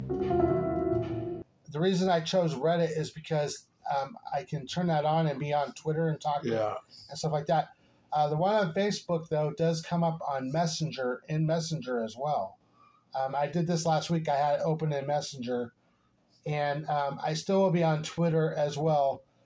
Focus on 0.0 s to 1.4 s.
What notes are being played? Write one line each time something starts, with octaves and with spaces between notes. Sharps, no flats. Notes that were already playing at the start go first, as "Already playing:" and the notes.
Already playing: C2
C#3 F#4
F#4
E2 F4
E4
E3 F#4
E2
A#2
A#2